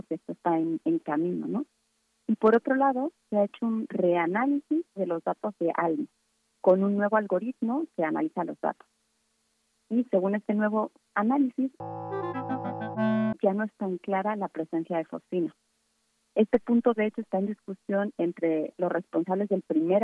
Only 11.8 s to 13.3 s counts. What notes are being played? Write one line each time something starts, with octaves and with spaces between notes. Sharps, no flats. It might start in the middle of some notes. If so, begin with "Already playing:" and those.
Already playing: A2 E3
G4
F4
A2 E3 C4 E4
A3 C4
G3 B3
A3
B2 A3